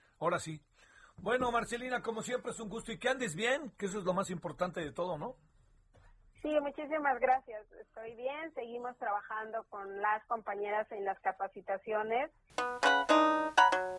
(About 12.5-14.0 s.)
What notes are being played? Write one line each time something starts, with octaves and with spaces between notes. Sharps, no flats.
B3
C#3 B4 F#5 B5
E3 G#3 D4 D#4
C#5 F#5 A#5 B5
F#3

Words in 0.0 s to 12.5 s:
ahora sí. Bueno, Marcelina, como siempre es un gusto y que andes bien, que eso es lo más importante de todo, ¿no? Sí, muchísimas gracias. Estoy bien. Seguimos trabajando con las compañeras en las capacitaciones